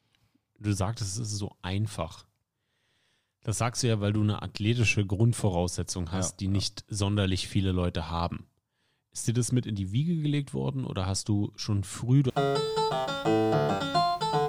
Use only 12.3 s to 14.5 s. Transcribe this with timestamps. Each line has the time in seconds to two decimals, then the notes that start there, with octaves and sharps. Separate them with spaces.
12.37 C#3
12.55 A4
12.77 A4
12.91 C3
13.08 C#4
13.25 A2
13.52 D2
13.69 G2
13.81 C#4
13.95 F4
14.21 A4
14.33 D3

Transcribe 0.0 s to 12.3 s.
Du sagtest, es ist so einfach. Das sagst du ja, weil du eine athletische Grundvoraussetzung hast, ja, die ja. nicht sonderlich viele Leute haben. Ist dir das mit in die Wiege gelegt worden oder hast du schon früh, du